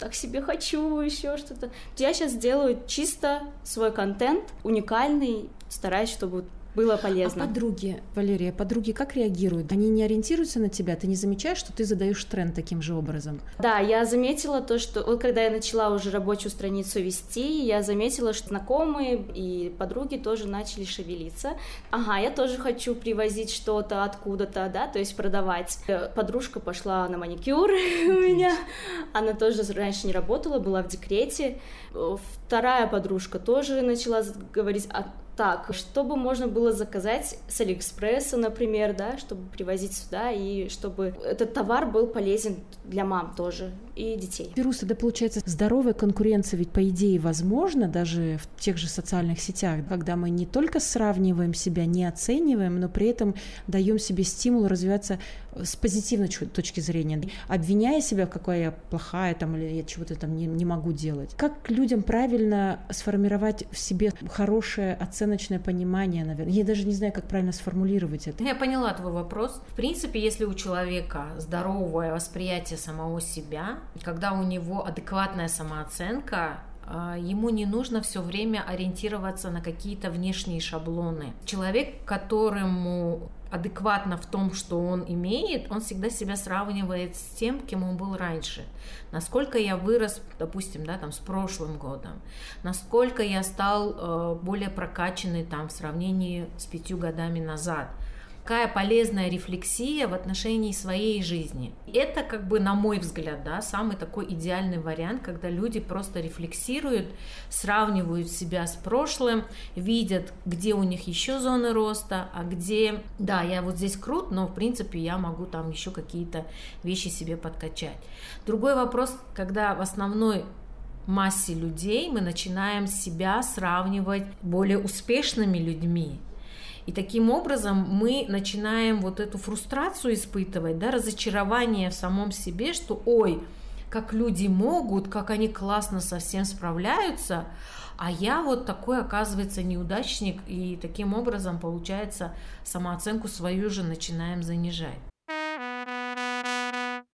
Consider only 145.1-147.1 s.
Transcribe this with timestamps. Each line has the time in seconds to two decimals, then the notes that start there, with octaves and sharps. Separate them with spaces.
145.29 D#4
145.58 B3
145.86 B3
146.15 B3
146.44 B3
146.72 B3